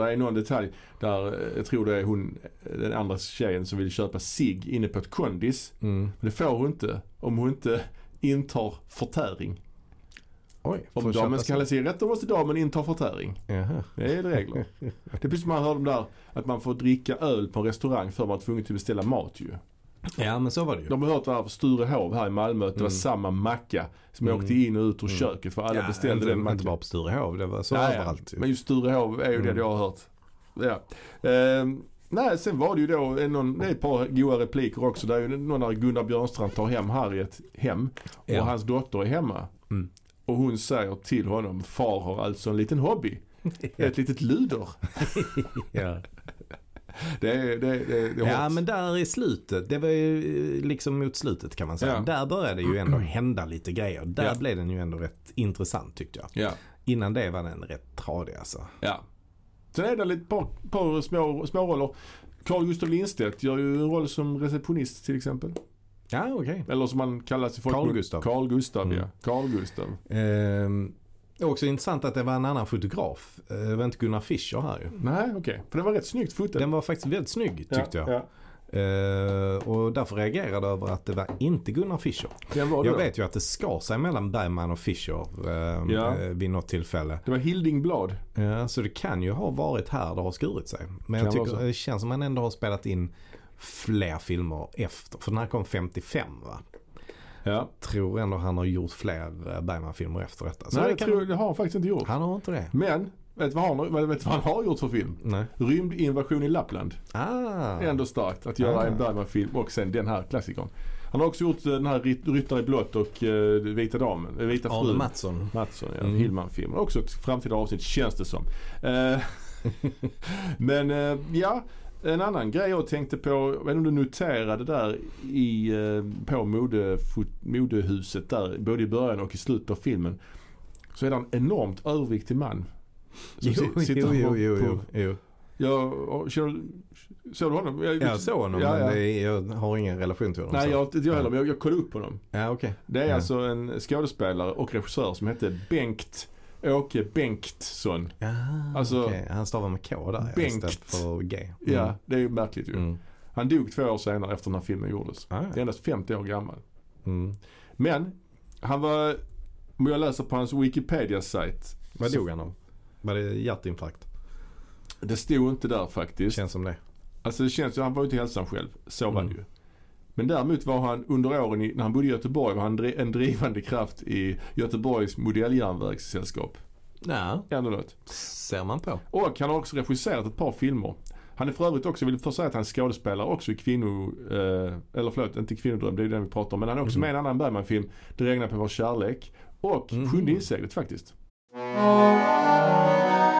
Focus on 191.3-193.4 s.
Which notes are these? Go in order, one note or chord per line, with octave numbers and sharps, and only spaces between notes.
B2
G#3
B3
D4
D#3
F#3
B3
D#4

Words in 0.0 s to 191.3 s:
Det är någon detalj där eh, jag tror det är hon, den andra tjejen som vill köpa sig inne på ett kondis. Mm. Men det får hon inte om hon inte intar förtäring. Oj, Om damen ska sig- handla cigaretter måste damen inta förtäring. Jaha. Det är regler. det är precis som man hörde om där att man får dricka öl på en restaurang för man är tvungen att beställa mat ju. Ja men så var det ju. De har hört det här på Sturehov här i Malmö att det var Mm. samma macka som Mm. åkte in och ut ur Mm. köket för alla ja, beställde inte, den Inte mackan. bara på Sturehov, det var så Ja, ja. överallt ju. Men just Sturehov är ju det Mm. jag har hört. Ja. Ehm, nej, sen var det ju då en, någon, det är ett par goa repliker också. Där är ju någon när Gunnar Björnstrand tar hem Harriet hem och Ja. hans dotter är hemma. Och hon säger till honom, far har alltså en liten hobby. Ett litet luder. ja. Det är, det, det, det är ja men där i slutet, det var ju eh, liksom mot slutet kan man säga. Ja. Där började ju ändå hända lite grejer. Där Ja. blev den ju ändå rätt intressant tyckte jag. Ja, Innan det var den rätt tradig alltså. ja. Sen är det lite par, par små, små roller. Carl Gustaf Lindstedt gör ju en roll som receptionist till exempel. Ja, okej. Eller som man kallas i folk. Carl Gustaf. Carl Gustav Mm. ja. Carl Gustav. Ehm, också intressant att det var en annan fotograf. Eh, Det var inte Gunnar Fischer här ju. Nej okej. För det var rätt snyggt fotat. Den var faktiskt väldigt snygg tyckte ja, jag. Ja. Eh, och därför reagerade jag över att det var inte Gunnar Fischer. Den var det Jag då. vet ju att det skar sig mellan Bergman och Fischer eh, Ja. eh, vid något tillfälle. Det var Hilding Blad. Ja, så det kan ju ha varit här det har skurit sig. Men jag Kan tycker det känns som att man ändå har spelat in fler filmer efter. För den här kom 55 va? Ja. Tror ändå han har gjort fler eh, Bergman-filmer efter detta. Så Nej det kan... tror, det har han faktiskt inte gjort. Han har inte det. Men, vet du vad han, vet vad han har gjort för film? Nej. Rymdinvasion i Lappland. Ah. Ändå starkt att göra Ah. en Bergman-film och sen den här klassikern. Han har också gjort eh, den här Ryt- Ryttare i blått och uh, Vita damen, Vita Arne frun. Mattsson. Mattsson, ja. Mm. Hillman-film. Också ett framtida avsnitt känns det som. Eh, men eh, ja, en annan grej jag tänkte på. Jag vet inte om du noterade där i, eh, på mode, modehuset där. Både i början och i slutet av filmen. Så är det en enormt överviktig man. som Jo, sitter jo, jo, på- jo, på- jo. Jag, känner- såg du honom? Jag, Jag såg honom ja, men ja. det är, jag har ingen relation till honom. Nej, så. jag, inte jag heller. Men jag, jag kollade upp honom. Ja, okej. Det är Ja. alltså en skådespelare och regissör som hette Bengt Åke Bengtsson. Ja, Alltså- okej. Han stavar med K där ja, Bengt. istället för G. Mm. Ja, det är ju märkligt ju. Mm. Han dog två år senare efter den här filmen gjordes. Ah, Det är ja. endast 50 år gammal. mm. Men han var, om jag läser på hans Wikipedia-sajt. Vad dog han av? Var det hjärtinfarkt? Det stod inte där faktiskt. Känns som det. Alltså det känns ju, han var ju inte hälsam själv. Så var det Mm. ju. Men däremot var han under åren i, när han bodde i Göteborg var han en drivande kraft i Göteborgs modelljärnvägssällskap. Ja, Ändå något. ser man på. Och han har också regisserat ett par filmer. Han är för övrigt också, jag vill först säga att han är skådespelare också i kvinno... Eh, eller förlåt, inte kvinnodröm, det är den vi pratar om. Men han är också Mhm. med i en annan Bergman-film, Det regnar på vår kärlek. Och Mhm. Sjunde inseglet faktiskt.